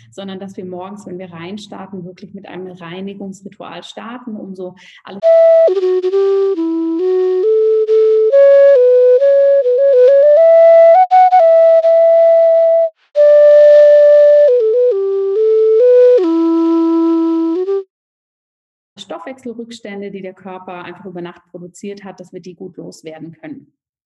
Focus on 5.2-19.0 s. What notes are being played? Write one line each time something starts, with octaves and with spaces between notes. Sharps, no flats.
E5
F#4
G4
F#4
F#4
G4
E4
F#4
A4
A4
C#5
B4
C#5
B4
C#5
B4
C#5
D5
E5
F#5
F#5
F#5
E5
E5
D5
B4
A4
B4
G4
A4
B4
F#4
E4
F#4
G4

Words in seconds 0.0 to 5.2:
sondern dass wir morgens, wenn wir reinstarten, wirklich mit einem Reinigungsritual starten, um so alle